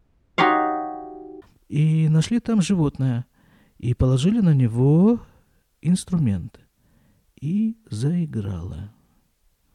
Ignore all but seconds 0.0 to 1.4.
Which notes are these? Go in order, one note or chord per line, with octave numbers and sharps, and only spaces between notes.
D#4 F#4 G4 C#5 F5